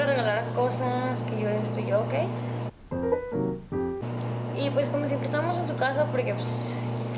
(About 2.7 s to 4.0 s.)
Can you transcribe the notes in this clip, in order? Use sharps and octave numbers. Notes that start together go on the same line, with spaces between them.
F2 C5
A#4
B4
C3 D#3 F#3 A#3 A#4
F2 G4